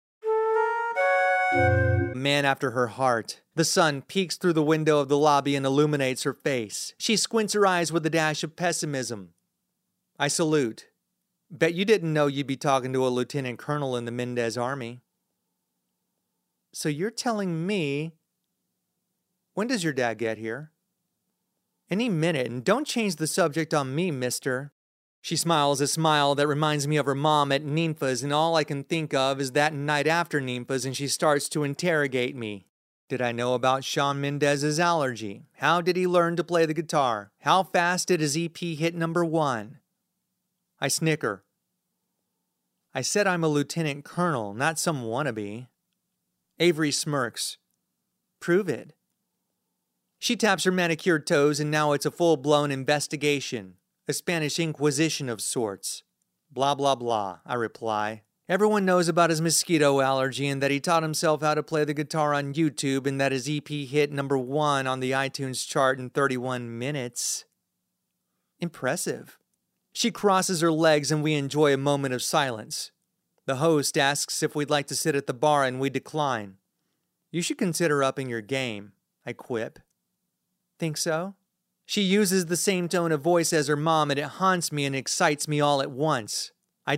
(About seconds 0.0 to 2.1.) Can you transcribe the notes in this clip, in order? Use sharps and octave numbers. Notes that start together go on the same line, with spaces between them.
A4
A#4
C#5 F#5
F#2 A#2 C5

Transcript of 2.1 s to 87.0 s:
man after her heart. The sun peeks through the window of the lobby and illuminates her face. She squints her eyes with a dash of pessimism. I salute. Bet you didn't know you'd be talking to a lieutenant colonel in the Mendes army. So you're telling me. When does your dad get here? Any minute, and don't change the subject on me, mister. She smiles a smile that reminds me of her mom at Ninfa's, and all I can think of is that night after Ninfa's, and she starts to interrogate me. Did I know about Shawn Mendes's allergy? How did he learn to play the guitar? How fast did his EP hit number one? I snicker. I said I'm a lieutenant colonel, not some wannabe. Avery smirks. Prove it. She taps her manicured toes, and now it's a full blown investigation a Spanish Inquisition of sorts. Blah, blah, blah, I reply. Everyone knows about his mosquito allergy and that he taught himself how to play the guitar on YouTube and that his EP hit number one on the iTunes chart in 31 minutes. Impressive. She crosses her legs and we enjoy a moment of silence. The host asks if we'd like to sit at the bar and we decline. You should consider upping your game, I quip. Think so? She uses the same tone of voice as her mom, and it haunts me and excites me all at once. I